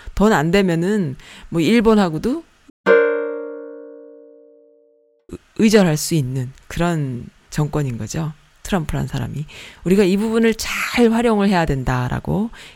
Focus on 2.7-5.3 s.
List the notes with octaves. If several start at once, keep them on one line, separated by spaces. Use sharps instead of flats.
D4 A#4 C5 C#5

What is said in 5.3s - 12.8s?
의절할 수 있는 그런 정권인 거죠. 트럼프란 사람이. 우리가 이 부분을 잘 활용을 해야 된다라고